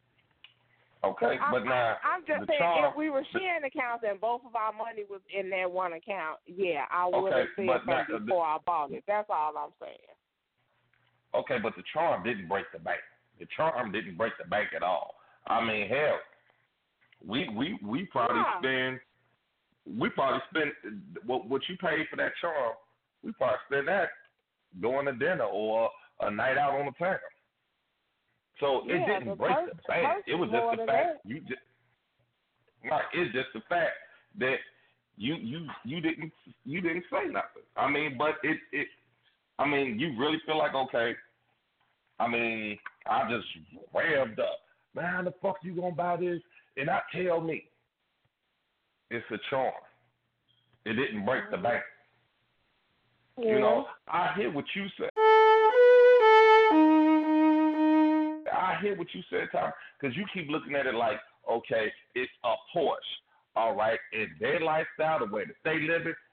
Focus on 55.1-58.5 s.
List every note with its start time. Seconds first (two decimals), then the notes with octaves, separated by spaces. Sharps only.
55.19 A4
55.71 B4
56.22 A4
56.74 D#4
57.25 D#4
57.76 D#4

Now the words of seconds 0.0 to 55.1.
Okay, I'm, but now I'm just saying, if we were sharing accounts and both of our money was in that one account, yeah, I would Okay, have said something before I bought it. That's all I'm saying. Okay, but the charm didn't break the bank. The charm didn't break the bank at all. I mean, hell, we we we probably Yeah. spend we probably spend what what you paid for that charm. We probably spend that going to dinner or a night out on the town. So it Yeah, didn't break the bank. It was just the fact that. you just like it's just the fact that you you you didn't you didn't say nothing. I mean, but it it I mean, you really feel like okay. I mean, I just revved up. Man, how the fuck you gonna buy this? And I tell me. It's a charm. It didn't break the bank. You know, I hear what you say.